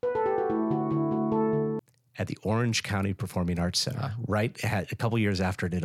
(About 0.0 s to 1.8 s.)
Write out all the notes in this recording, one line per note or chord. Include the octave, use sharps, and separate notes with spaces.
B4
A4
G4
F#4
A3 E4
D3 F#4
D3 E4
A3 F#4
A3 A4
D3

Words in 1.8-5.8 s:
at the Orange County Performing Arts Center, right at, a couple years after it had